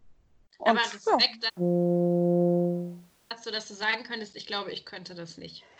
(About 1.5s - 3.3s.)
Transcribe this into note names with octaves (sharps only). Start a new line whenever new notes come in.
F3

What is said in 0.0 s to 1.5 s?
Und aber Respekt so.